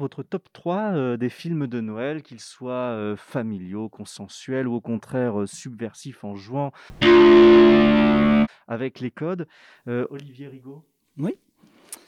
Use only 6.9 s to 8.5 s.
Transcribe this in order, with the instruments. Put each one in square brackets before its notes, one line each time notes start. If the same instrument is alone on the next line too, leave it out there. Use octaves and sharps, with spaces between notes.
[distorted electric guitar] D2 [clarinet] F4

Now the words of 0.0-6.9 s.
votre top 3 des films de Noël, qu'ils soient familiaux, consensuels ou au contraire subversifs en jouant